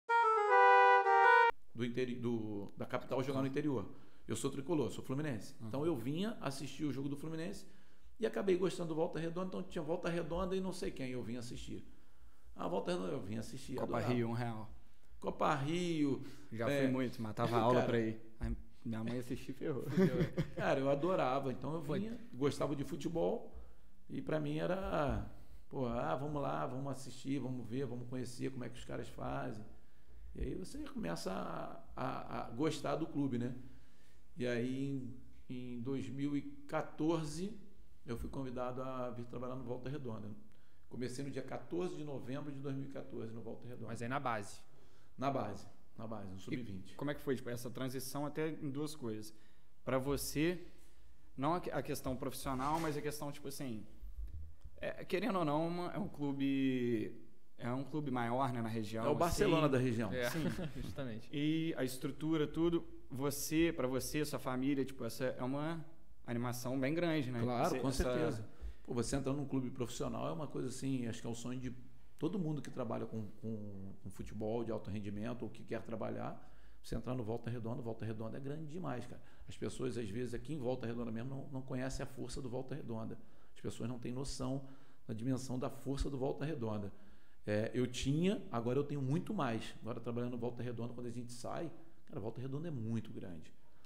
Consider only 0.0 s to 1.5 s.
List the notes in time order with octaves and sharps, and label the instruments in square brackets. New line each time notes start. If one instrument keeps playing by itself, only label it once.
[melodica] A#4
A4
G#4
[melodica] G4 [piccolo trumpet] B4
[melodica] G4 [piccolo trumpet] A#4
[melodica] B4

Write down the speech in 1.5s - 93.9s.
do interi- do- da capital jogar no interior. Eu sou tricolor, sou fluminense. Então eu vinha assistir o jogo do Fluminense e acabei gostando do Volta Redonda. Então tinha Volta Redonda e não sei quem eu vinha assistir. A Volta Redonda eu vinha assistir. Copa adorava. Rio, um real. Copa Rio. Já é, fui muito, matava aula cara. pra ir. Aí minha mãe assistia e ferrou. Cara, eu adorava. Então eu vinha, gostava de futebol e pra mim era, pô, ah, vamos lá, vamos assistir, vamos ver, vamos conhecer como é que os caras fazem. E aí você começa a, a- a gostar do clube, né? E aí em, em 2014 eu fui convidado a vir trabalhar no Volta Redonda. Comecei no dia 14 de novembro de 2014 no Volta Redonda. Mas aí na base. Na base, na base, no sub-20. Como é que foi tipo, essa transição até em duas coisas? Pra você, não a que- a questão profissional, mas a questão, tipo assim, é, querendo ou não, uma- é um clube. É um clube maior né, na região. É o Barcelona assim, da região. É, justamente. E a estrutura, tudo, você, pra você, sua família, tipo, essa é uma animação bem grande, né? Claro, Você- com essa- certeza. Pô, você entrar num clube profissional é uma coisa assim, acho que é o sonho de todo mundo que trabalha com, com, com futebol de alto rendimento ou que quer trabalhar. Você entrar no Volta Redonda, Volta Redonda é grande demais, cara. As pessoas, às vezes, aqui em Volta Redonda mesmo, não, não conhecem a força do Volta Redonda. As pessoas não têm noção da dimensão da força do Volta Redonda. É, eu tinha, agora eu tenho muito mais. Agora trabalhando no Volta Redonda, quando a gente sai, cara, Volta Redonda é muito grande.